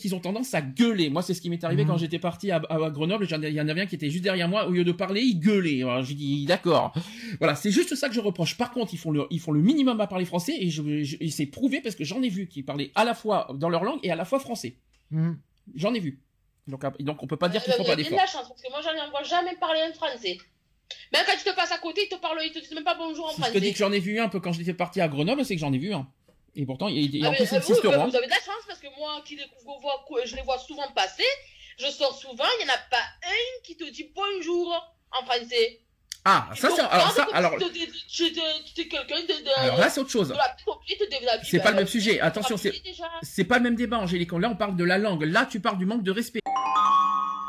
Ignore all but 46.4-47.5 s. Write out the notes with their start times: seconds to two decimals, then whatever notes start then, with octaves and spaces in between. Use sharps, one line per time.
46.46 G5
46.56 C6
46.66 A5
46.75 D#6
46.85 C#6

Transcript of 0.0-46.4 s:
qu'ils ont tendance à gueuler. Moi, c'est ce qui m'est arrivé Mhm. quand j'étais parti à, à Grenoble. Il y en avait un qui était juste derrière moi. Au lieu de parler, il gueulait. J'ai dit, d'accord. Voilà, c'est juste ça que je reproche. Par contre, ils font le, ils font le minimum à parler français et je, je- et c'est prouvé parce que j'en ai vu qui parlaient à la fois dans leur langue et à la fois français. Hmm. J'en ai vu. Donc, donc on peut pas dire qu'ils font pas d'efforts. la chance parce que moi j'en vois jamais parler un français. Même quand tu te passes à côté, ils te parlent, ils te disent même pas bonjour en Si je te français. dis que j'en ai vu un peu quand j'étais parti à Grenoble, c'est que j'en ai vu un. Et pourtant, il, il- Ah, en plus, il vous, hein. avez de la chance parce que moi qui les vois, je les vois souvent passer, je sors souvent, il y en a pas un qui te dit bonjour en français. Ah, ça, c'est, alors ça, alors, Tu alors là, c'est autre chose. petite. C'est pas le même sujet. tu Attention, c'est-. C'est pas le même débat, Angélique. Là, on parle de la langue. Là, tu parles du manque de respect.